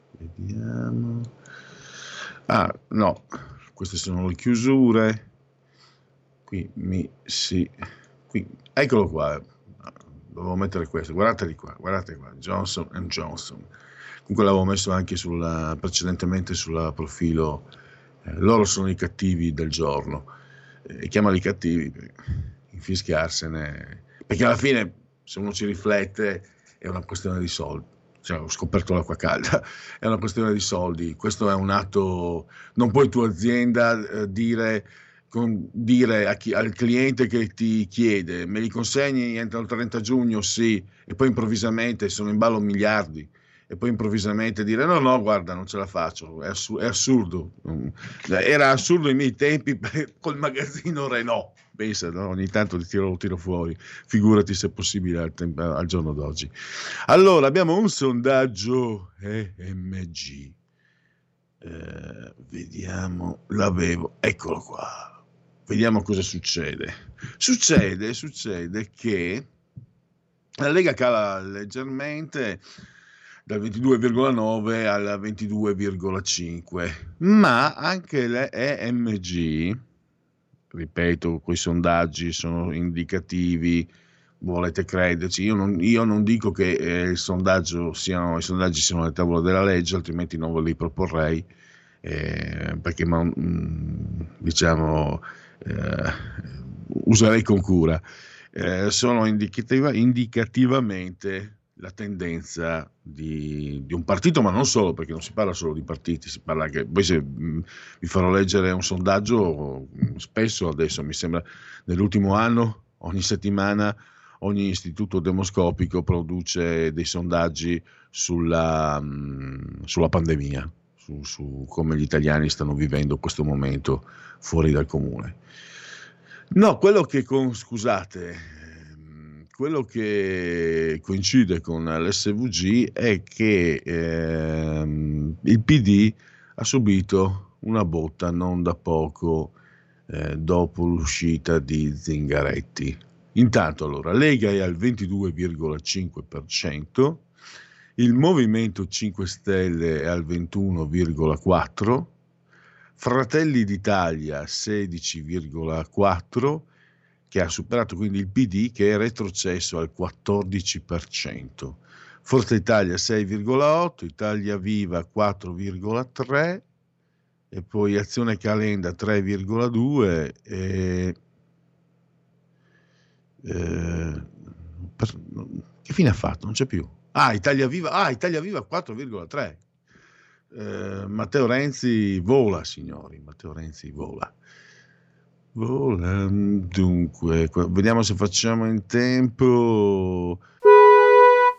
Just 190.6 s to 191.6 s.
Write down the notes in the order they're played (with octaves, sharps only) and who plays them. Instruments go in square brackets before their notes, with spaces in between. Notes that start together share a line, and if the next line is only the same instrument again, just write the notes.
[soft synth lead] G#4 [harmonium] B4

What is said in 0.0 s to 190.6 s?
vediamo. Ah, no, queste sono le chiusure. Qui mi si... Qui, eccolo qua, dovevo mettere questo, guardate qua, guardate qua, Johnson Johnson. Comunque l'avevo messo anche sulla, precedentemente sul profilo, loro sono i cattivi del giorno, eh, chiamali cattivi per infischiarsene, perché alla fine se uno ci riflette è una questione di soldi. Cioè, ho scoperto l'acqua calda, è una questione di soldi. Questo è un atto, non puoi tu azienda eh, dire con, dire chi, al cliente che ti chiede me li consegni? Entro il 30 giugno? Sì. E poi improvvisamente sono in ballo miliardi e poi improvvisamente dire no no guarda non ce la faccio è, assur- è assurdo mm. era assurdo ai miei tempi col magazzino Renault pensa no? ogni tanto li tiro, lo tiro fuori figurati se è possibile al, temp- al giorno d'oggi allora abbiamo un sondaggio EMG eh, vediamo l'avevo eccolo qua Vediamo cosa succede. Succede, succede che la Lega cala leggermente dal 22,9 al 22,5, ma anche le EMG, ripeto, quei sondaggi sono indicativi, volete crederci, io non, io non dico che eh, siano, i sondaggi siano alle tavole della legge, altrimenti non ve li proporrei, eh, perché mm, diciamo eh, userei con cura, eh, sono indicativa, indicativamente la tendenza di, di, un partito, ma non solo, perché non si parla solo di partiti, si parla anche, poi se mm, vi farò leggere un sondaggio, mm, spesso adesso mi sembra nell'ultimo anno, ogni settimana, ogni istituto demoscopico produce dei sondaggi sulla, mh, sulla pandemia su, su come gli italiani stanno vivendo questo momento fuori dal comune. No, quello che con, scusate, quello che coincide con l'SVG è che ehm, il PD ha subito una botta non da poco eh, dopo l'uscita di Zingaretti. Intanto allora Lega è al 22,5%, il Movimento 5 Stelle è al 21,4%, Fratelli d'Italia 16,4%, che ha superato quindi il PD che è retrocesso al 14%. Forza Italia 6,8%, Italia Viva 4,3%, e poi Azione Calenda 3,2% e... Eh, per, che fine ha fatto? Non c'è più. Ah, Italia Viva, ah, Italia Viva 4,3. Eh, Matteo Renzi vola, signori. Matteo Renzi vola. Dunque, vediamo se facciamo in tempo.